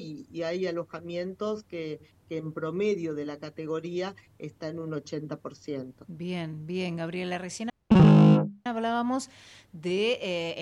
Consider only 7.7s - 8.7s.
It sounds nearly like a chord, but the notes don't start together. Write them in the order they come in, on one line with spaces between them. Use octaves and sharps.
A3 F#3 D#3 G#3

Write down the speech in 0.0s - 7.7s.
y, y hay alojamientos que, que en promedio de la categoría está en un 80%. Bien, bien, Gabriela. Recién